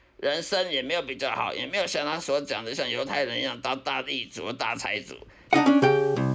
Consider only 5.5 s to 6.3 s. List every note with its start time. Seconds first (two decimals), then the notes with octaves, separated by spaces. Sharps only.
5.53 D4 D#4 D#5 F#5
5.66 C#4 D4
5.82 C#3 G4 G5
6.16 C2